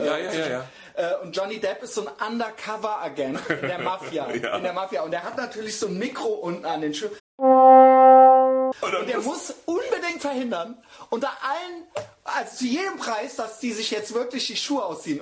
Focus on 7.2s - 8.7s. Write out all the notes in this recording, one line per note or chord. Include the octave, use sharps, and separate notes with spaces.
C4